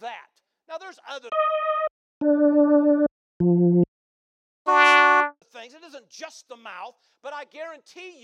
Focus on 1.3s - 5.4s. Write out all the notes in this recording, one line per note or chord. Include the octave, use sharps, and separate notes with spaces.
D#5
D4
F3
D4 F#4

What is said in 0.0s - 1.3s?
that. Now, there's other